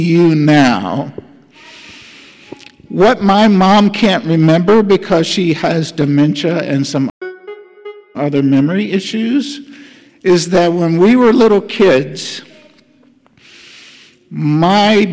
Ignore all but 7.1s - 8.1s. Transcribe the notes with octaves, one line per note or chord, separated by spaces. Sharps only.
F#4
G#4
G#4